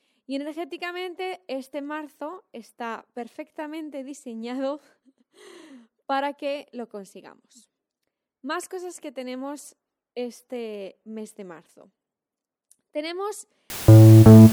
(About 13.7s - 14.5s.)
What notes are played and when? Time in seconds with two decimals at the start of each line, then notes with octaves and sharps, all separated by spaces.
13.88 A2
14.26 A2